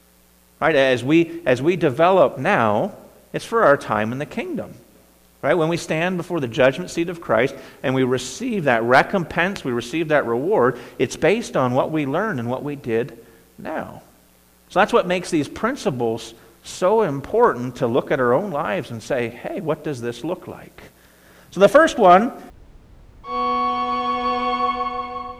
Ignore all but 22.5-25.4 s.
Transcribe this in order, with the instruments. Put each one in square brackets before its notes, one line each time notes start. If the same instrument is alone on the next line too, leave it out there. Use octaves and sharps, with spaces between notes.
[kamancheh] B3 C#6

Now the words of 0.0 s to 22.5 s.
Right? As we, as we develop now, it's for our time in the kingdom. Right? When we stand before the judgment seat of Christ and we receive that recompense, we receive that reward, it's based on what we learned and what we did now. So that's what makes these principles so important to look at our own lives and say, hey, what does this look like? So the first one,